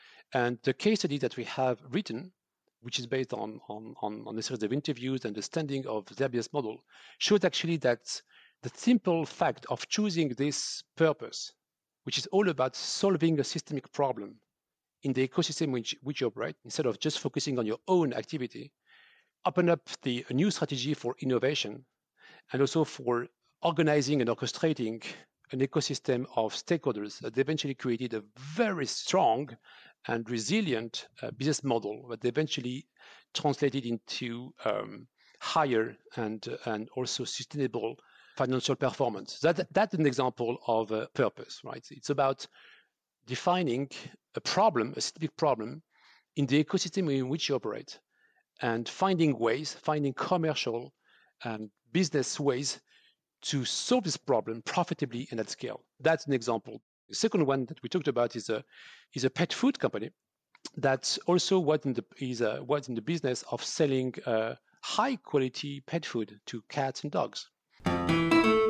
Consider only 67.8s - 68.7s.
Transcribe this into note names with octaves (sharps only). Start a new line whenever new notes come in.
F2
E3
E4
A3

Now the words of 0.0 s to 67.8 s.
And the case study that we have written, which is based on, on, on, on a series of interviews and understanding of their business model, shows actually that the simple fact of choosing this purpose, which is all about solving a systemic problem in the ecosystem which, which you operate, instead of just focusing on your own activity, open up the new strategy for innovation and also for organizing and orchestrating an ecosystem of stakeholders that eventually created a very strong and resilient uh, business model that eventually translated into um, higher and, and also sustainable financial performance. That, that's an example of a purpose, right? It's about defining a problem, a specific problem in the ecosystem in which you operate and finding ways, finding commercial and business ways to solve this problem profitably and at scale. That's an example. The second one that we talked about is a is a pet food company that also was in the is a, was in the business of selling uh, high quality pet food to cats and dogs.